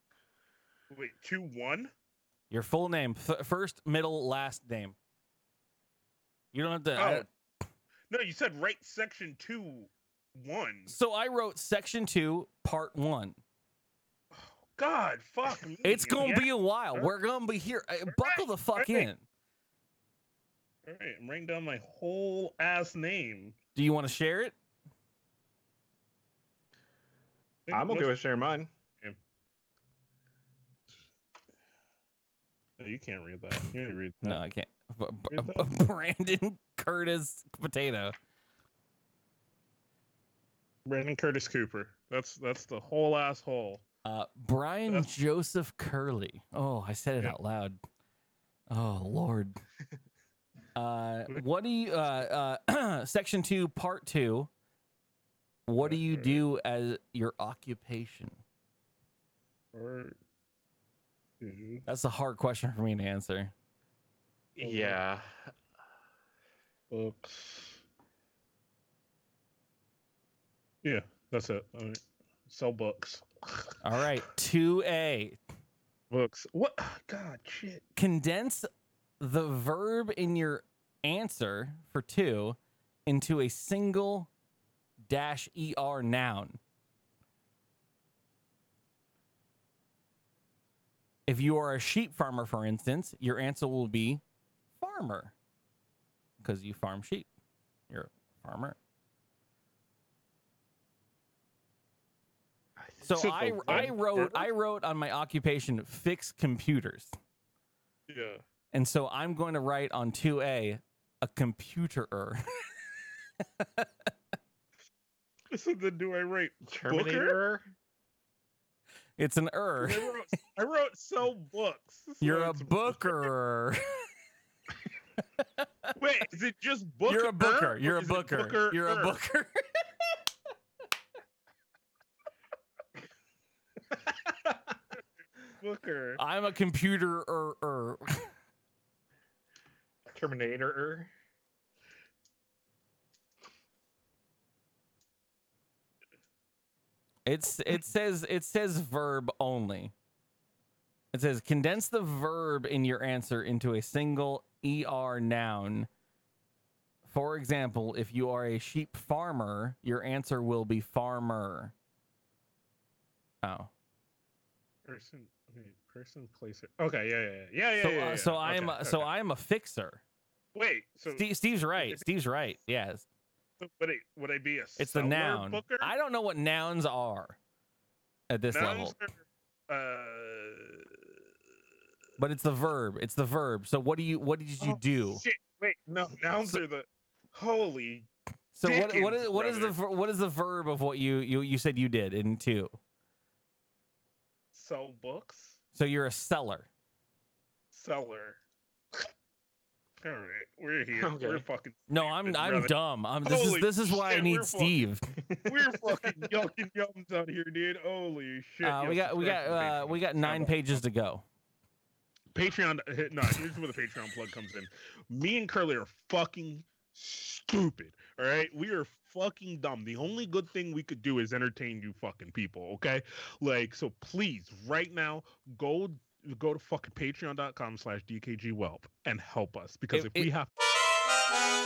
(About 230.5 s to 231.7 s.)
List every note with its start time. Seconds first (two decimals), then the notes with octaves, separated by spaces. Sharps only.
230.60 A#4 B4 D5
230.74 E5 C6
231.08 C4 D#5 F6
231.32 B3 G#4